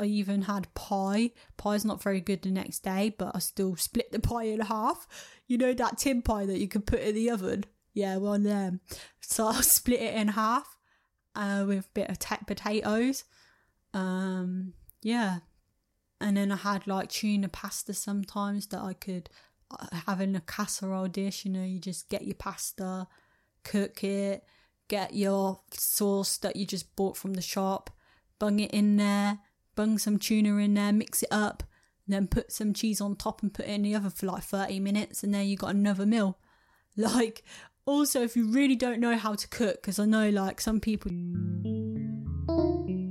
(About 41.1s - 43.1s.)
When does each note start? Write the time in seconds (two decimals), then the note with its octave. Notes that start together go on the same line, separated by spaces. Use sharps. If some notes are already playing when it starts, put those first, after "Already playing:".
Already playing: F3
41.35 G#2
41.65 A3
41.96 C#3
42.26 E2
42.49 E4
42.58 C#3 D#4 F4
42.88 F#3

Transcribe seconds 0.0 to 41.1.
I even had pie. Pie's not very good the next day, but I still split the pie in half. You know that tin pie that you can put in the oven? Yeah, one of them. So I split it in half uh, with a bit of t- potatoes. Um, yeah. And then I had like tuna pasta sometimes that I could uh, have in a casserole dish. You know, you just get your pasta, cook it, get your sauce that you just bought from the shop bung it in there, bung some tuna in there, mix it up, then put some cheese on top and put it in the oven for like 30 minutes, and then you got another meal. Like, also, if you really don't know how to cook, because I know like some people